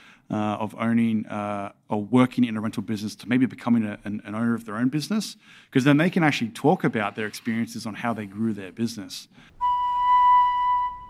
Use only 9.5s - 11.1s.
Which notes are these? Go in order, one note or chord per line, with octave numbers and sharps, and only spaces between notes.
B5